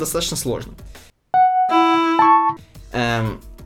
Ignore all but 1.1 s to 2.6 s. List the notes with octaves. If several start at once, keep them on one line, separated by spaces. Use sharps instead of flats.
F#5
E4
A5 C#6